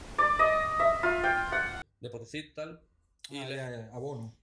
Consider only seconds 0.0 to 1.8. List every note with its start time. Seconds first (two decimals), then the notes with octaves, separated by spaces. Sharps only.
0.18 D5
0.39 D#5
0.80 E5
1.03 F4
1.24 G5
1.52 F#5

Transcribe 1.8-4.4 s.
de potecito y tal. Y Ah, le, ya, ya, abono.